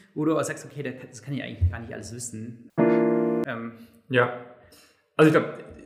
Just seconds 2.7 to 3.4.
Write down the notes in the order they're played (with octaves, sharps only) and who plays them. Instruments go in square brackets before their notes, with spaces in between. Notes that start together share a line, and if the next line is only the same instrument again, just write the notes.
[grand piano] E3 A#3 D4 F4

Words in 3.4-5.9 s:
Ähm ja, also ich glaube,